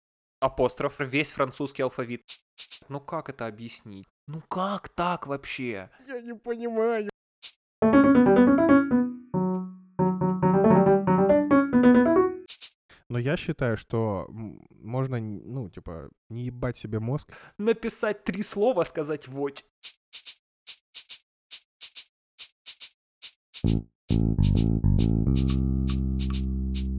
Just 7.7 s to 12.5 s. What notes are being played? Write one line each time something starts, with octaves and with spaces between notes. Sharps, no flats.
A3
C#4
C#4
B3
G3
B3
C#4
E4
C#4
B3
F#3
F#3
F#3
F#3
G3
A3
F#3
G3
G3
F#3
G3
D4
C#4
B3
B3
B3
E4
F#4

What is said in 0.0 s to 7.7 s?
апостроф весь французский алфавит. Ну как это объяснить? Ну как так вообще? Я не понимаю.